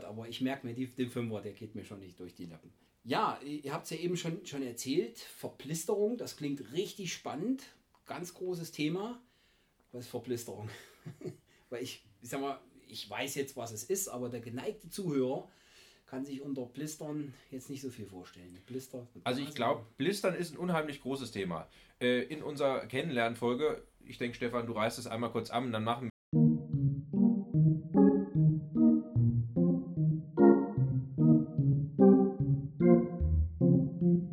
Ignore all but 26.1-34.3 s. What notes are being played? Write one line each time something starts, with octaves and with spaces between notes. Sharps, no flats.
D#3 A#3
C#3
G3 A#3
D#3
G3 C#4 G#4
D#3
A#3 D#4
A#2
F3 C4
D#3
G#3 C#4 F4 A#4
C3
D#3 A#3 D#4
C#3
G3 C4 G4
C#3
F3 A#3 F4 C5
D#2
C#3 F3 C4
F3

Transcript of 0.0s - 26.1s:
Aber ich merke mir, die, den Fünfer, der geht mir schon nicht durch die Lappen. Ja, ihr habt es ja eben schon, schon erzählt. Verplisterung, das klingt richtig spannend. Ganz großes Thema. Was ist Verblisterung? Weil ich, ich sag mal, ich weiß jetzt, was es ist, aber der geneigte Zuhörer kann sich unter Blistern jetzt nicht so viel vorstellen. Blister. Also ich glaube, Blistern ist ein unheimlich großes Thema. Äh, in unserer Kennenlernfolge, ich denke, Stefan, du reißt es einmal kurz an, dann machen